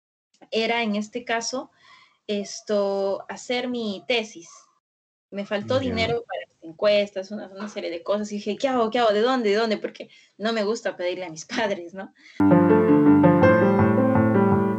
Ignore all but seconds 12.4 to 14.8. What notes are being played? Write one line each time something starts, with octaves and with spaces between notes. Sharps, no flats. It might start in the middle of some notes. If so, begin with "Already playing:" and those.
Already playing: G2
F3
A3
D3
G2
F3
A2 C5
G3
A2
C4
A2
G3
A2